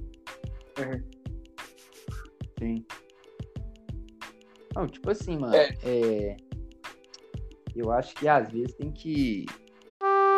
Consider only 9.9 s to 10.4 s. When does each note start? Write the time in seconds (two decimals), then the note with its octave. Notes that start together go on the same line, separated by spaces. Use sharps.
10.04 G4